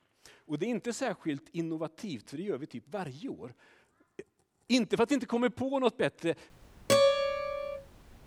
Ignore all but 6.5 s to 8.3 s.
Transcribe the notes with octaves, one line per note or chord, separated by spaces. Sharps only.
C#5 D5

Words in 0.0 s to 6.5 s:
Och Det är inte särskilt innovativt, för det gör vi typ varje år. Inte för att vi inte kommer på något bättre,